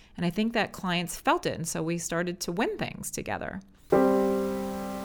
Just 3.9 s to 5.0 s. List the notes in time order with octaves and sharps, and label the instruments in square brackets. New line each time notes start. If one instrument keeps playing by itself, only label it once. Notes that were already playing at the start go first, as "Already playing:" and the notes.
[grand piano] G3 C4 G4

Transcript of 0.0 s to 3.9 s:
And I think that clients felt it. And so we started to win things together.